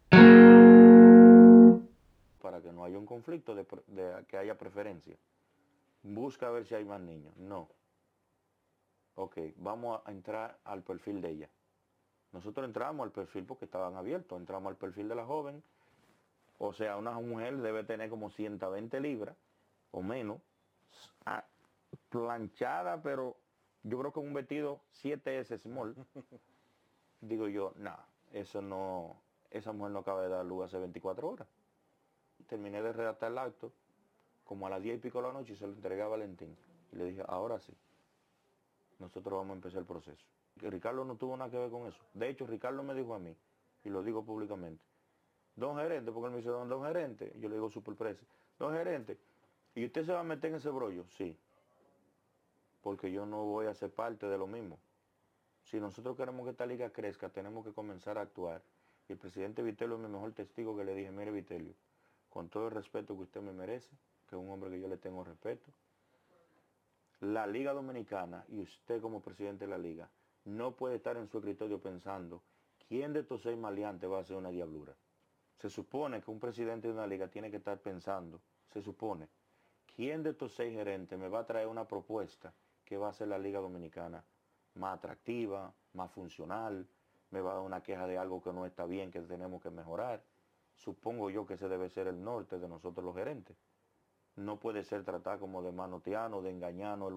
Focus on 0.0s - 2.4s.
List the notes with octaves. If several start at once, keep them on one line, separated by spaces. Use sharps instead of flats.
F#3 A#3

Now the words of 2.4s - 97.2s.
para que no haya un conflicto de, que haya preferencia. Busca a ver si hay más niños. No. Ok, vamos a entrar al perfil de ella. Nosotros entramos al perfil porque estaban abiertos. Entramos al perfil de la joven. O sea, una mujer debe tener como 120 libras o menos. planchada, pero yo creo que un vestido 7S small. Digo yo, no, eso no, esa mujer no acaba de dar luz hace 24 horas. Terminé de redactar el acto, como a las 10 y pico de la noche, y se lo entregué a Valentín. Y le dije, ahora sí, nosotros vamos a empezar el proceso. Ricardo no tuvo nada que ver con eso. De hecho, Ricardo me dijo a mí, y lo digo públicamente, don gerente, porque él me dice, don, gerente, yo le digo superpresa, don gerente, ¿y usted se va a meter en ese brollo? Sí, porque yo no voy a ser parte de lo mismo. Si nosotros queremos que esta liga crezca, tenemos que comenzar a actuar. Y el presidente Vitelio es mi mejor testigo que le dije, mire Vitelio, con todo el respeto que usted me merece, que es un hombre que yo le tengo respeto, la Liga Dominicana y usted como presidente de la Liga no puede estar en su escritorio pensando quién de estos seis maleantes va a hacer una diablura. Se supone que un presidente de una liga tiene que estar pensando, se supone, quién de estos seis gerentes me va a traer una propuesta que va a hacer la Liga Dominicana más atractiva, más funcional, me va a dar una queja de algo que no está bien, que tenemos que mejorar. Supongo yo que ese debe ser el norte de nosotros los gerentes no puede ser tratado como de manoteano, de engañarnos el